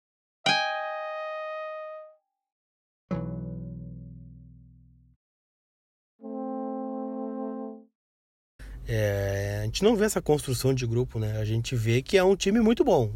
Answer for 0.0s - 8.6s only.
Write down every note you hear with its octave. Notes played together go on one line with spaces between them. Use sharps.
D#5 G5 G#5
B1 E3 F#3
A3 C4